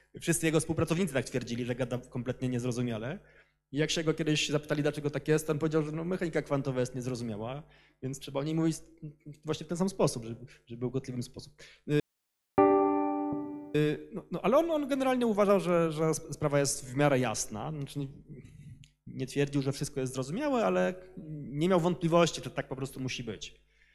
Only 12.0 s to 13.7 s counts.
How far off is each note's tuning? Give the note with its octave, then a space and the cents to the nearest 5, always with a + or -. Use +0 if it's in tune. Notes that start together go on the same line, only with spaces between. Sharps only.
D4 +0 G4 +0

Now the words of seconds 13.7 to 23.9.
No, no, ale on, on, generalnie uważał, że, że, sprawa jest w miarę jasna. Znaczy, nie, twierdził, że wszystko jest zrozumiałe, ale nie miał wątpliwości, że tak po prostu musi być.